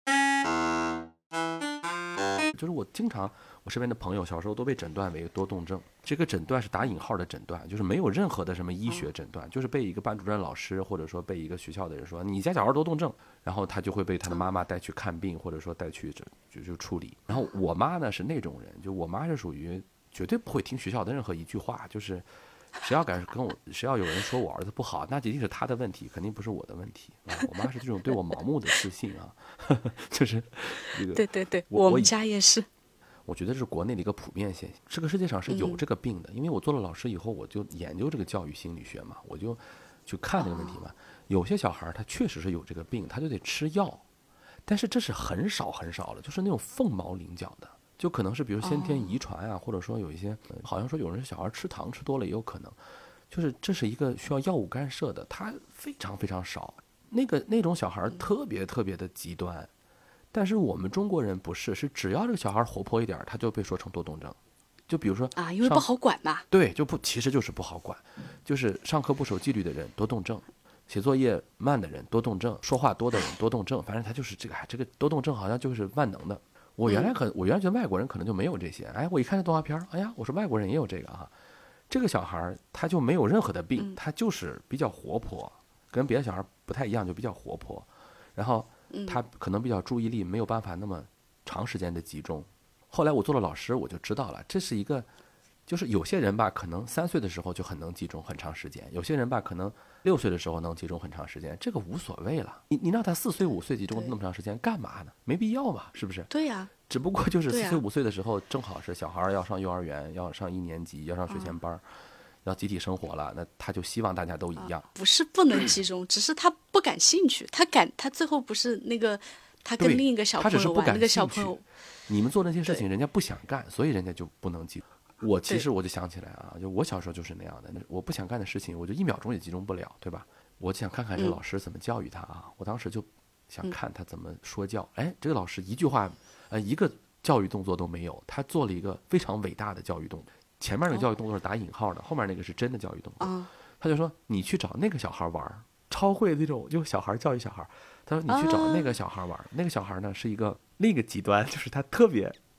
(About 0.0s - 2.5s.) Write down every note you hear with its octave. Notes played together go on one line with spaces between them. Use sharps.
C#4
E2
E3
D4
F3
G2
D#4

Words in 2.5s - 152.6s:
就是我经常我身边的朋友小时候都被诊断为多动症，这个诊断是打引号的诊断，就是没有任何的什么医学诊断，就是被一个班主任老师或者说被一个学校的人说你家小孩多动症，然后他就会被他的妈妈带去看病，或者说带去就就处理。然后我妈呢是那种人，就我妈是属于绝对不会听学校的任何一句话，就是。谁要敢跟我，谁要有人说我儿子不好，那一定是他的问题，肯定不是我的问题啊！我妈是这种对我盲目的自信啊，就是这个。对对对，我们家也是。我觉得是国内的一个普遍现象，这个世界上是有这个病的。因为我做了老师以后，我就研究这个教育心理学嘛，我就去看这个问题嘛。有些小孩他确实是有这个病，他就得吃药，但是这是很少很少的，就是那种凤毛麟角的。就可能是比如先天遗传啊，或者说有一些，好像说有人小孩吃糖吃多了也有可能，就是这是一个需要药物干涉的，它非常非常少。那个那种小孩特别特别的极端，但是我们中国人不是，是只要这个小孩活泼一点，他就被说成多动症。就比如说啊，因为不好管嘛。对，就不其实就是不好管，就是上课不守纪律的人多动症，写作业慢的人多动症，说话多的人多动症，反正他就是这个，这个多动症好像就是万能的。我原来可我原来觉得外国人可能就没有这些，哎，我一看这动画片哎呀，我说外国人也有这个啊，这个小孩儿他就没有任何的病，他就是比较活泼，跟别的小孩不太一样，就比较活泼，然后他可能比较注意力没有办法那么长时间的集中。后来我做了老师，我就知道了，这是一个。就是有些人吧，可能三岁的时候就很能集中很长时间；有些人吧，可能六岁的时候能集中很长时间，这个无所谓了。你你让他四岁五岁集中那么长时间干嘛呢？没必要嘛，是不是？对呀。只不过就是四岁五岁的时候，正好是小孩要上幼儿园，要上一年级，要上学前班，要集体生活了，那他就希望大家都一样。不是不能集中，只是他不感兴趣。他感他最后不是那个他跟另一个小朋友玩那个小朋友。你们做那些事情，人家不想干，所以人家就不能集。我其实我就想起来啊，就我小时候就是那样的，我不想干的事情，我就一秒钟也集中不了，对吧？我就想看看这个老师怎么教育他啊。我当时就想看他怎么说教。哎，这个老师一句话，呃，一个教育动作都没有，他做了一个非常伟大的教育动作。前面那个教育动作是打引号的，后面那个是真的教育动作。他就说：“你去找那个小孩玩，超会那种，就小孩教育小孩。”他说：“你去找那个小孩玩，那个小孩呢是一个另一个极端，就是他特别